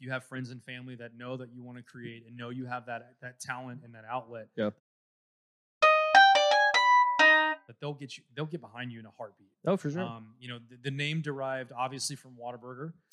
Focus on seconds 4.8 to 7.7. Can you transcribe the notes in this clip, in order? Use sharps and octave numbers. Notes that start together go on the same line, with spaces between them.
D#5
G5
D5
G#5
B5
D#4